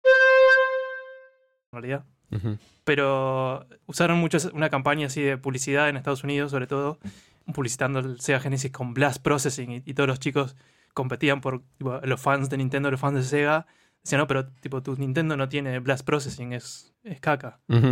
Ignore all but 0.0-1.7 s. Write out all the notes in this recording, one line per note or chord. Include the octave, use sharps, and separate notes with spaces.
C5